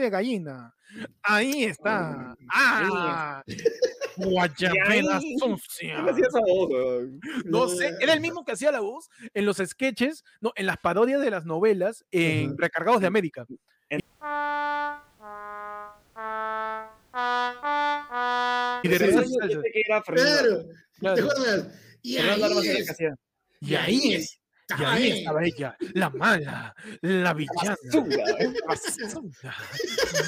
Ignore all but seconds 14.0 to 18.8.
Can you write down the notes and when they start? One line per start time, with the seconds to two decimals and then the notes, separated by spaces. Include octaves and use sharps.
14.24 D4
15.22 G#3
16.18 A3
17.15 B3
17.64 D4
18.12 B3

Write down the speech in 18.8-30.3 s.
Y de Fernando. Claro, ¿te Claro. acuerdas? Y ahí es. Y ahí es, y ahí estaba ella, la mala, la villana, Basura, ¿eh? basura,